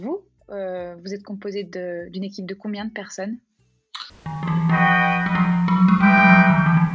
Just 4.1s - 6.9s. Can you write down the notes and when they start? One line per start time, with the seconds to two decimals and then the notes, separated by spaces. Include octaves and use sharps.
4.26 D#3
4.43 F3
4.47 E3
4.69 F3 F#4 B4 D#5 G5
5.26 F#3
5.35 F3
5.68 F#3
5.88 G#3
6.00 G3 D#4 G4 B4 E5 G5
6.18 F#3
6.29 F3
6.33 F#3
6.50 D#3
6.66 E3
6.77 E3